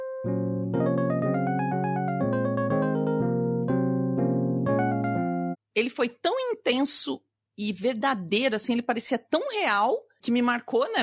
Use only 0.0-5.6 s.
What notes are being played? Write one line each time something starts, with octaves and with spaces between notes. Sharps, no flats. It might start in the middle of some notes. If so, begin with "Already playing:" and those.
Already playing: C5
A#2 F#3 C#4
C3 F3 A#3 C#4 A#4
D#5
C#5
C#5
D#5
C#3 F#3 C4 D#5
F5
F#5
G#5
C#3 F#3 C#4 F#5
G#5
F#5
F5
A#2 G#3 C4 C#5
C5
C#5
C#5
D#3 G#3 C4 C#5
C5
A#4
A#4
C3 F3 A#3
C3 F#3 C4 C5
C3 F3 A#3 C#4
A#2 G#3 C#4 C#5
F#5
F5
F5
F3 C4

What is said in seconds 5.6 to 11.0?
Ele foi tão intenso e verdadeiro, assim, ele parecia tão real que me marcou, né?